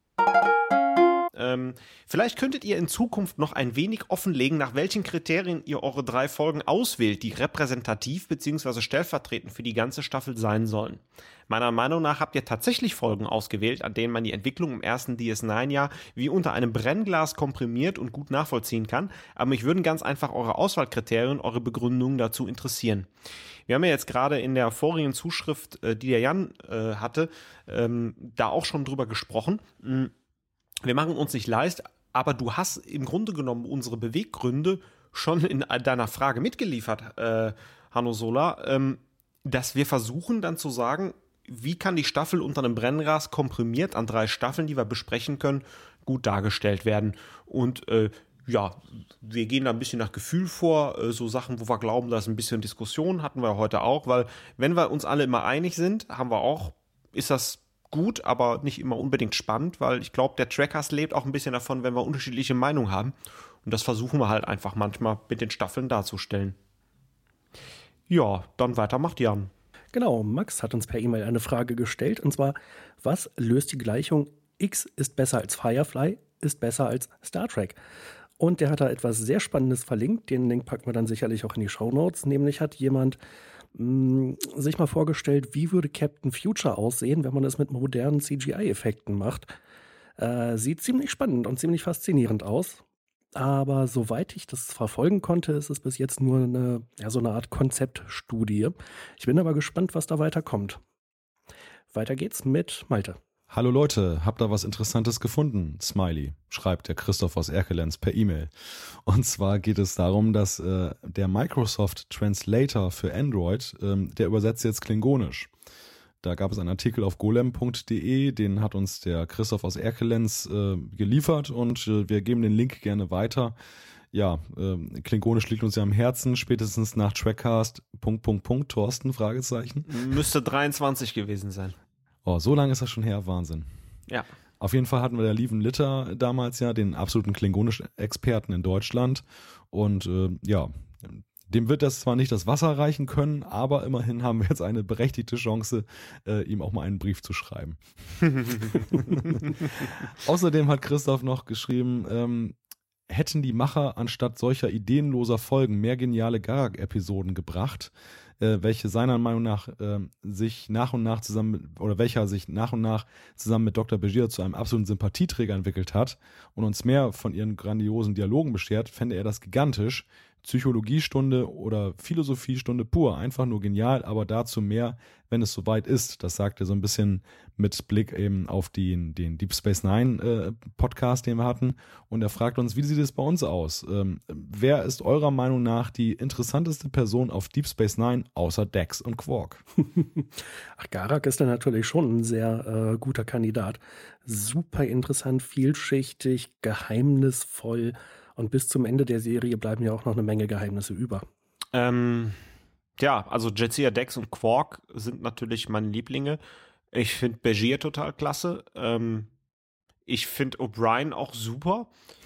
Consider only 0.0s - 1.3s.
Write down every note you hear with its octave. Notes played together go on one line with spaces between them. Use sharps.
A#4 A#5
G#5
F5
A#4 G#5
C#4 F5
F4